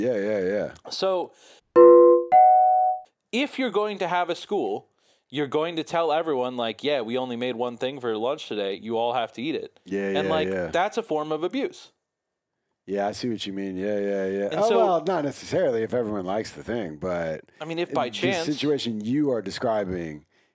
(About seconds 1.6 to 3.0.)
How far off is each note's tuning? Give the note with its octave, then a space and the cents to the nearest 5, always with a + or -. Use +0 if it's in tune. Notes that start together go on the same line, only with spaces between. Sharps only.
F4 +0 B4 +0 C6 +0
D#5 +0 F#5 +5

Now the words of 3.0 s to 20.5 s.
if you're going to have a school, you're going to tell everyone like, yeah, we only made one thing for lunch today. You all have to eat it. Yeah, and yeah, And, like yeah. that's a form of abuse. Yeah, I see what you mean. Yeah, yeah, yeah. And oh, so- well, not necessarily if everyone likes the thing, but I mean, if by chance the situation you are describing,